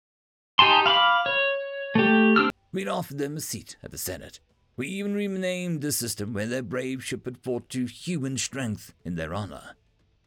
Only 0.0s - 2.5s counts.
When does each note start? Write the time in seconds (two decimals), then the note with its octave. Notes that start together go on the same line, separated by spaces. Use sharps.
0.59 D#4 G4 G#5 A5 C6
0.86 F5 B5 C#6 D6
1.26 C#5
1.95 A3 G4
2.36 C4 D4 E6 F6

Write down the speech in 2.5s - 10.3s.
We'd offered them a seat at the Senate. We even renamed the system where their brave ship had fought to human strength in their honor.